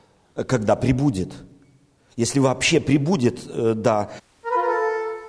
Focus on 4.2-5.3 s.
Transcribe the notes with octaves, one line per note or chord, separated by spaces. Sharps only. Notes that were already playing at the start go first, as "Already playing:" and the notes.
A#4
B4
F4
A#4
A4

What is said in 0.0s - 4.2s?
когда прибудет. Если вообще прибудет, э, да.